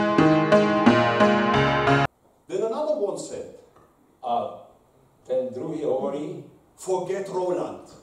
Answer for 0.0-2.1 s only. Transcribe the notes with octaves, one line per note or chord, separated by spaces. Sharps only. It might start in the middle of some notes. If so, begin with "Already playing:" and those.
Already playing: E3 G#3
D#3
G#3
A#2
G#3
C#2
C#3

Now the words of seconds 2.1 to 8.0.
Then another one said, A ten druhý hovorí, Forget Roland.